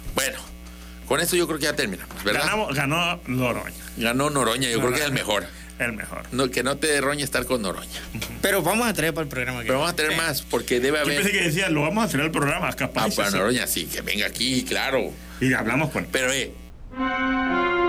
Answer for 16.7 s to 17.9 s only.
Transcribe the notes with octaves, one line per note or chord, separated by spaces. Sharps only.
C4 F#5
F#3 F4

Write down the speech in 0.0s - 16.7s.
Bueno, Con esto yo creo que ya terminamos, ¿verdad? Ganamos, ganó Noroña. Ganó Noroña, yo creo que es el mejor. El mejor. No, que no te derroñe estar con Noroña. Pero vamos a traer para el programa. que- Pero vamos a tener más, porque debe Yo pensé haber. que decía, lo vamos a hacer el programa, capaz. Ah, para sí. Noroña, sí, que venga aquí, claro. Y hablamos con él. Pero, eh,